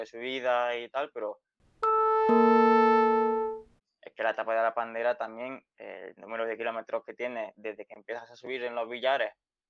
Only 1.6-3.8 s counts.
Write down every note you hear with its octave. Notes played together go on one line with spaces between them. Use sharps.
A4 E6
A#3 A#4